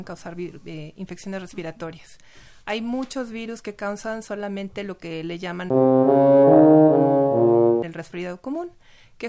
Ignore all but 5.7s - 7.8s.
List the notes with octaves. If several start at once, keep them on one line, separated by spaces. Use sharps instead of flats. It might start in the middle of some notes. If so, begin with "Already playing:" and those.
Already playing: C3
C#3
D#3
C#3
A#2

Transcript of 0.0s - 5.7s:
causar eh, infecciones respiratorias. Hay muchos virus que causan solamente lo que le llaman